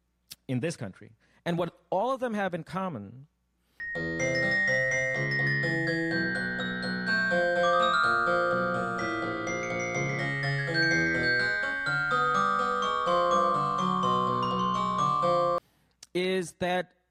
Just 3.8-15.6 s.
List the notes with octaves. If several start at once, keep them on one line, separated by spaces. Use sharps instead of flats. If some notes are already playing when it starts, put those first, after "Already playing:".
Already playing: A#6
E2
C3 C7
A#6
G3
A#6
C3 B6
C3 C7
C#2 B6
A#6
C#2
A6
E3 A6
E3 G#6
B1 G6
B1 F#6
B1 E6
B1 F#6
A3 G6
F3
F3
D6
D#6
A3 E6
F6
A#2 F#6
F3
B1
A#2
A2 B6
A#1
A#1 C7
C#7
A#1
C7
C#2 C7
B6
C#3 A#6
C#3 A6
G#6
E3
G6
C#7
E2 C7
B6
B2
G6
G#3 F#6
C#4
D3 F6
B3 D#6
G3 D6
B3
G#3 C#6
F3 C6
G2 D6
D3
F#3 C#6
B2 C6
B1
B5
B1
C6
G#3 C#6
D3 D6
F3